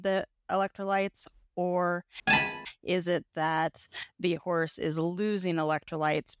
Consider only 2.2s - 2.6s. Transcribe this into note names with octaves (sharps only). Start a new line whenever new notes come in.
G#5 A5 B5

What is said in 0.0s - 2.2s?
the electrolytes? Or